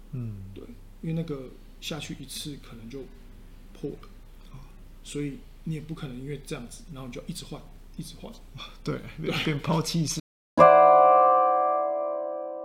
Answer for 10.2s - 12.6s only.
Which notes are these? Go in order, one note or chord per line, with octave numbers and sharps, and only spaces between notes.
E4 C5 D5 F#5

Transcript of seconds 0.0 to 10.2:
嗯，对，因为那个下去一次可能就破了啊，所以你也不可能因为这样子，然后你就一直换，一直换。对，变变抛弃式。